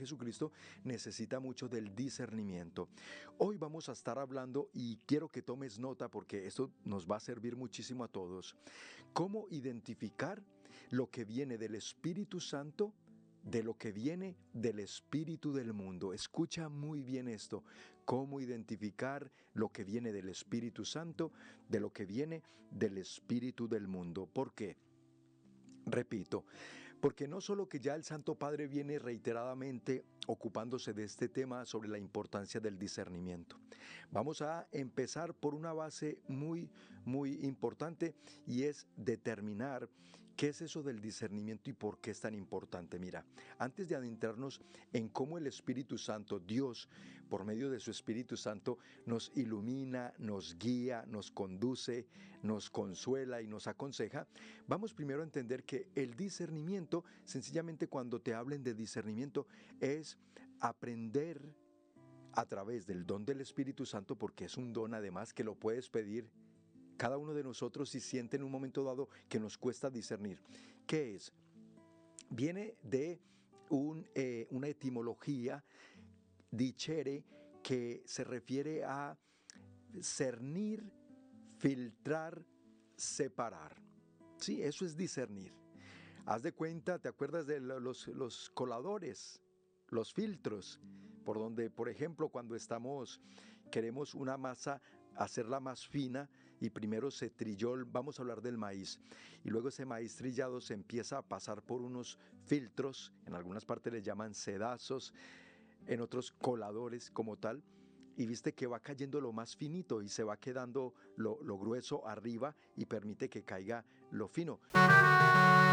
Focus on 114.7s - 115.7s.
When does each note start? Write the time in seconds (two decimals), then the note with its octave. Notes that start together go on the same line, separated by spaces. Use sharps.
114.75 D3 F#3 F#4
114.88 C3 D#3 G4
115.01 D3 F#4
115.20 C3 D#3
115.35 D3 F#3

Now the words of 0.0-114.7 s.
Jesucristo, necesita mucho del discernimiento. Hoy vamos a estar hablando, y quiero que tomes nota porque esto nos va a servir muchísimo a todos, cómo identificar lo que viene del Espíritu Santo de lo que viene del espíritu del mundo. Escucha muy bien esto, cómo identificar lo que viene del Espíritu Santo, de lo que viene del espíritu del mundo. ¿Por qué? Repito, porque no solo que ya el Santo Padre viene reiteradamente ocupándose de este tema sobre la importancia del discernimiento. Vamos a empezar por una base muy, muy importante y es determinar ¿Qué es eso del discernimiento y por qué es tan importante? Mira, antes de adentrarnos en cómo el Espíritu Santo, Dios, por medio de su Espíritu Santo, nos ilumina, nos guía, nos conduce, nos consuela y nos aconseja, vamos primero a entender que el discernimiento, sencillamente cuando te hablen de discernimiento, es aprender a través del don del Espíritu Santo, porque es un don además que lo puedes pedir cada uno de nosotros si siente en un momento dado que nos cuesta discernir. ¿Qué es? Viene de eh, una etimología dichere que se refiere a cernir, filtrar, separar. Sí, eso es discernir. Haz de cuenta, ¿te acuerdas de los, los coladores, los filtros? Por donde, por ejemplo, cuando estamos, queremos una masa hacerla más fina y primero se trilló, vamos a hablar del maíz, y luego ese maíz trillado se empieza a pasar por unos filtros, en algunas partes le llaman sedazos, en otros coladores como tal, y viste que va cayendo lo más finito y se va quedando lo, grueso arriba y permite que caiga lo fino.